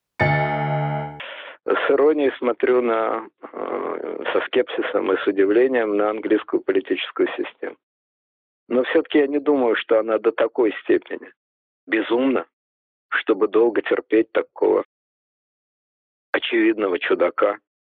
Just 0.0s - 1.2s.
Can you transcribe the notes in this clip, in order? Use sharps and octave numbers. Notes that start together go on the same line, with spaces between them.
D2 D#5 A6 C#7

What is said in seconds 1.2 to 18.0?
С иронией смотрю на, э, со скепсисом и с удивлением на английскую политическую систему. Но все-таки я не думаю, что она до такой степени безумна, чтобы долго терпеть такого очевидного чудака,